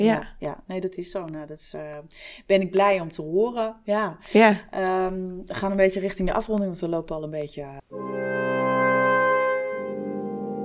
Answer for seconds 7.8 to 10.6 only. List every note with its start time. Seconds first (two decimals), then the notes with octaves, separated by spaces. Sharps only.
7.92 C2 C3 G3 G#4 C5
9.72 G1 G2 F3 G#3 G4 A#4